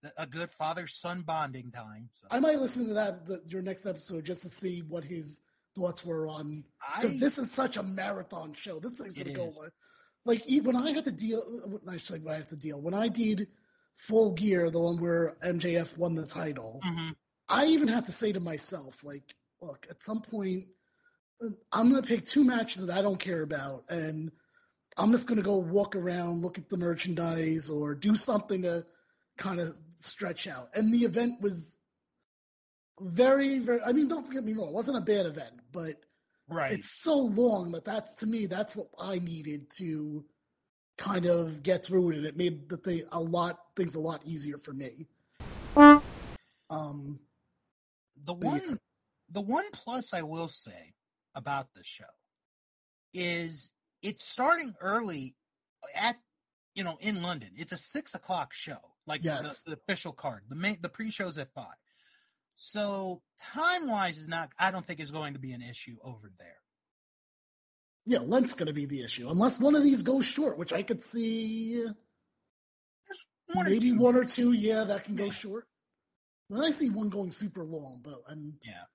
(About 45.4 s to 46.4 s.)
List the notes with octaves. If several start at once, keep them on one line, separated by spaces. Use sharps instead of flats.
D4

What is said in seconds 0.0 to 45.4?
a good father son bonding time. So. I might listen to that the, your next episode just to see what his thoughts were on because this is such a marathon show. This thing's gonna go is. like, like when I had to deal. I should when I had to deal when I did Full Gear, the one where MJF won the title. Mhm. I even had to say to myself, like, look, at some point, uh, I'm gonna pick two matches that I don't care about, and I'm just gonna go walk around, look at the merchandise, or do something to kind of stretch out. And the event was very, very. I mean, don't forget me wrong, it wasn't a bad event, but right. it's so long that that's to me that's what I needed to kind of get through it, and it made the thing a lot things a lot easier for me.